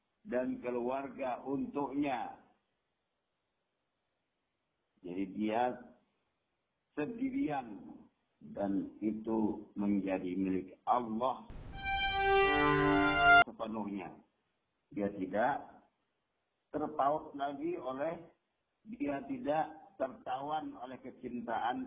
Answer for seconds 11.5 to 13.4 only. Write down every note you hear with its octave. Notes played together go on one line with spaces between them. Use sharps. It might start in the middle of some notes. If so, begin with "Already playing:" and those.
G5
G4
D3
F5